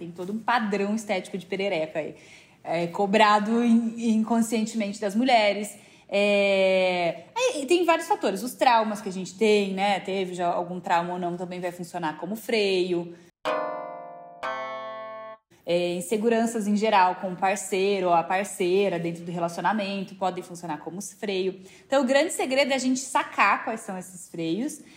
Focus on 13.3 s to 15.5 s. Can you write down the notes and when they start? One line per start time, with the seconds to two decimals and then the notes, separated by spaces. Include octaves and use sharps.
13.45 D#3 F3 B3 D4
14.43 C3 A3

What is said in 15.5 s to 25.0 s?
É, inseguranças em geral com o parceiro ou a parceira dentro do relacionamento podem funcionar como freio. Então, o grande segredo é a gente sacar quais são esses freios